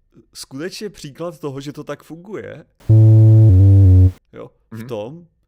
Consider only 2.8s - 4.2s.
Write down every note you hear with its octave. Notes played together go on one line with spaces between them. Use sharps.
A2
F#2
G2
F#2